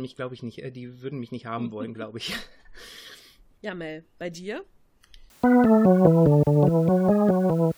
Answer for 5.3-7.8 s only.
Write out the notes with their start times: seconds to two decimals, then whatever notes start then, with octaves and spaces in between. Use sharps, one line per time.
5.43 B3
5.64 A3
5.85 F#3
6.05 E3
6.26 D3
6.47 D3
6.63 F#3
6.67 E3
6.88 F#3
7.08 G#3
7.29 F#3
7.50 E3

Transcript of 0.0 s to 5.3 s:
mich, glaube ich, nicht, äh, die würden mich nicht haben wollen, glaube ich. Ja, Mel, bei dir?